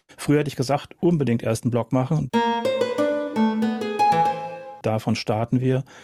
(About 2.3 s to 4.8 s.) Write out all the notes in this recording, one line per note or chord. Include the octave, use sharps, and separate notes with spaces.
A#3
C5
B4
D4
A3
B3
G#4
G#5
E3
C5